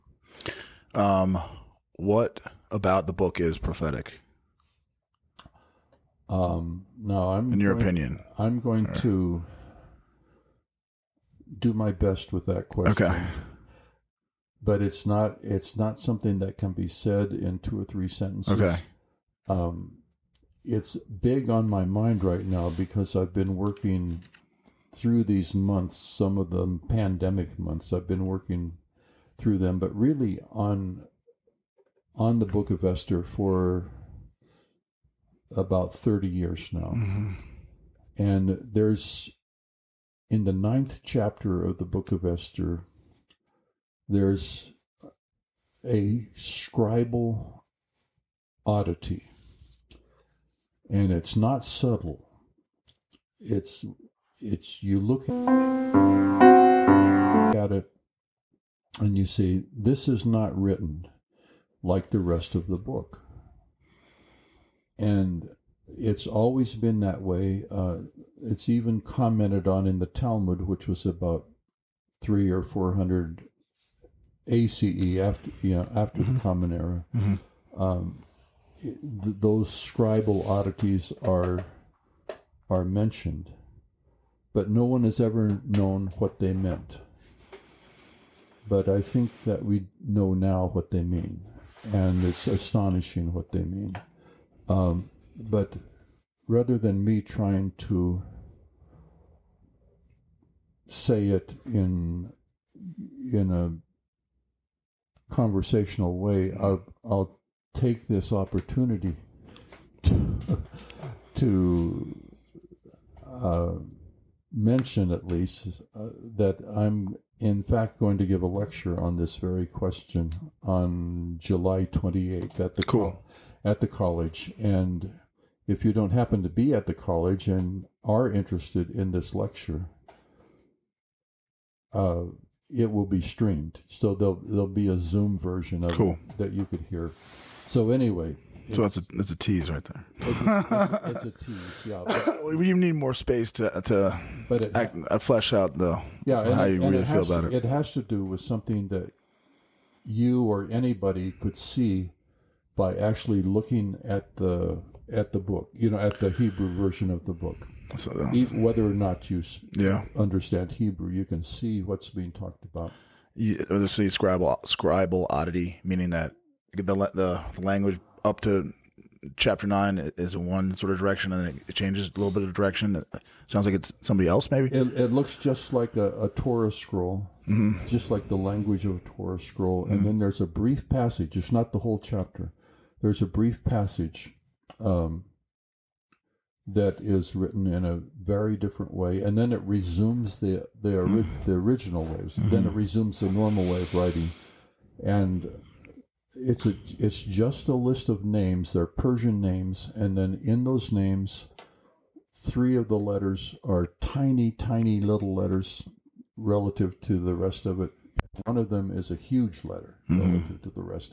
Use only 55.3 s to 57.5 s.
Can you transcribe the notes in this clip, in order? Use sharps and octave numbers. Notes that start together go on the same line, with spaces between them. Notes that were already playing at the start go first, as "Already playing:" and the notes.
Already playing: B3
C4
G2
C4 F#4
G2
A3